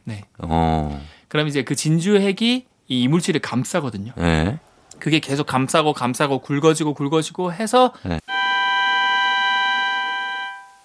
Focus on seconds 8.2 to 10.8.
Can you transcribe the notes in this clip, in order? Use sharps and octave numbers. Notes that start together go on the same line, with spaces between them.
G5 B5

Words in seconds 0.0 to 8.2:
네. 어. 그럼 이제 그 진주핵이 이 이물질을 감싸거든요. 네. 그게 계속 감싸고 감싸고 굵어지고 굵어지고 해서 네.